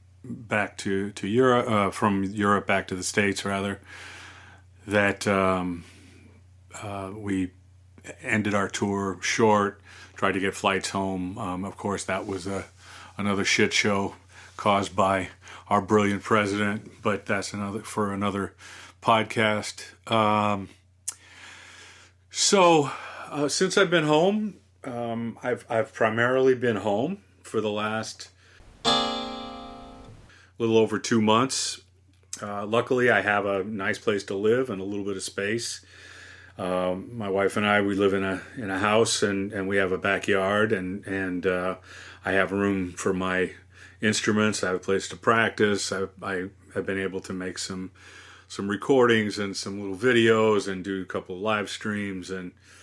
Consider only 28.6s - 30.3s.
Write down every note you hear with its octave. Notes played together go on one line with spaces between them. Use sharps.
A#3 C4 D4 G#4 D5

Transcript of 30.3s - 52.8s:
little over two months. Uh, luckily, I have a nice place to live and a little bit of space. Um, my wife and I we live in a in a house and, and we have a backyard and and uh, I have room for my instruments. I have a place to practice. I, I have been able to make some some recordings and some little videos and do a couple of live streams and